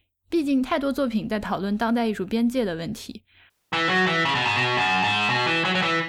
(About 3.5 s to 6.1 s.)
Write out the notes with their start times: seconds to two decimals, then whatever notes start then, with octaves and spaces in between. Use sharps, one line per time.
3.73 E3
3.89 F#3
4.07 E3
4.25 C#3
4.35 B2
4.45 G#2
4.56 B2
4.77 F#2
5.03 G#2
5.29 B2
5.46 E3
5.65 F#3
5.75 F#3
5.82 E3